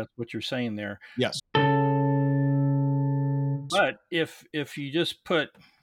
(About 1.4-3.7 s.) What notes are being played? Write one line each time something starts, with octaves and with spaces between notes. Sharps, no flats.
C#3 A4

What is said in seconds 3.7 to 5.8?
But if if you just put,